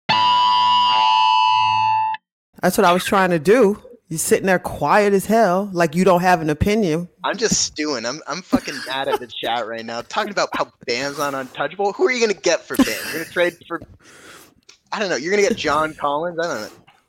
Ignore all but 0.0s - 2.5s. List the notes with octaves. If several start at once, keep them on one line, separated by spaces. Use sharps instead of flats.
A5 B5